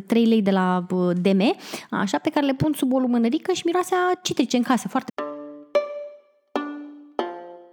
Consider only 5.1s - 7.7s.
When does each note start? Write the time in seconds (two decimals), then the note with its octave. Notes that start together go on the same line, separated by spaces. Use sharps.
5.18 D3
5.75 D5
6.56 D4
7.19 F3